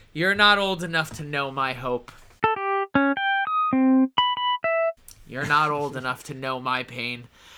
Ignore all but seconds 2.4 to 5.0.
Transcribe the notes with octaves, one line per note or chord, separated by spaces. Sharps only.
A4
G4
C#4
G5
D#6
C4
B5
B5
E5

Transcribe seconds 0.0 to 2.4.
You're not old enough to know my hope.